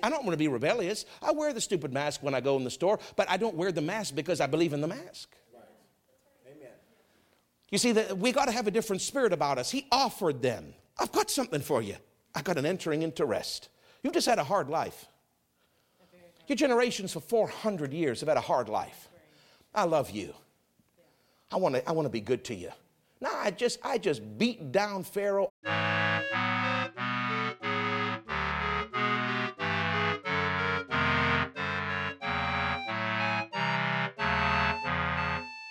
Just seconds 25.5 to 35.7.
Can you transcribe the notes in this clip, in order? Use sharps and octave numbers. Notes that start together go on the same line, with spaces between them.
G#2 E3 A3 C#5
A2 F#3 B3
C5
B2 G3 B3
A4
A2 F#3 B3 G#4
D2 D3 F#3 G4
G#4
B2 G#3 B3 G#4
G4
G2 E3 A3 G4
G#4
F#2 D3 F#3 A4
A#4
F2 C3 D#3 G#3 B3 A#4
F#2 D3 G3 C5
C#5
E2 C#3 F#3 A#3 G5
A2 F#3 A3
G#5
C3 E3 G3 A#5
D#2 C#3 F#3 A3 A5
E2 C#3 F3
A5